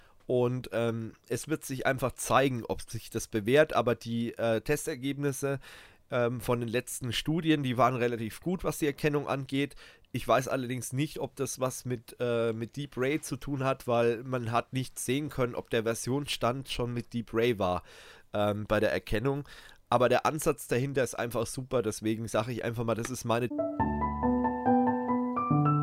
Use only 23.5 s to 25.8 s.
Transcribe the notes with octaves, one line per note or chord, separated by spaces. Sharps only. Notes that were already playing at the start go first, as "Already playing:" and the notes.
Already playing: D4
E5
D2 A5
B5
B3 A5
A5
B3 G5
A5
B3 B5
D6
D3
E6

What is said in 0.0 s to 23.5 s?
Und ähm, es wird sich einfach zeigen, ob sich das bewährt, aber die äh, Testergebnisse ähm, von den letzten Studien, die waren relativ gut, was die Erkennung angeht. Ich weiß allerdings nicht, ob das was mit, äh, mit Deep Ray zu tun hat, weil man hat nicht sehen können, ob der Versionsstand schon mit Deep Ray war ähm, bei der Erkennung. Aber der Ansatz dahinter ist einfach super, deswegen sage ich einfach mal, das ist meine